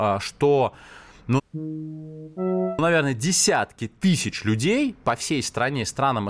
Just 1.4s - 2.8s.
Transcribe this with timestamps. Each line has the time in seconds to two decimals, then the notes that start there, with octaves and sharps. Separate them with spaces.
1.53 D#3
2.37 F#3 E5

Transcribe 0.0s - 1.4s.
а, что ну,